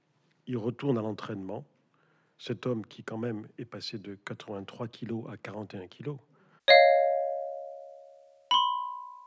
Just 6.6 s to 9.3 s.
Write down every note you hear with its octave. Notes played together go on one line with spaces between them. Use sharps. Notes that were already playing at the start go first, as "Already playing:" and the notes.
C#5 D#5 F5
B5 C6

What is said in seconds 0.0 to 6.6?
il retourne à l'entraînement. Cet homme qui, quand même, est passé de 83 kilos à 41 kilos